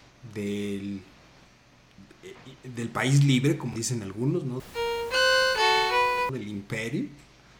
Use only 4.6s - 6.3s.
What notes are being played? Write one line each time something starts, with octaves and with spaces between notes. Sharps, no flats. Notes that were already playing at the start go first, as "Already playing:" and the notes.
A#4
C5 F#6
F#4 A4
B4